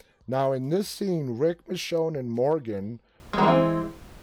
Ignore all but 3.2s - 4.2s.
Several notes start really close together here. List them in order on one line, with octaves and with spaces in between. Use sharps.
G#3 F#3 E3 C4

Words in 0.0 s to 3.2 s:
Now, in this scene, Rick, Michonne, and Morgan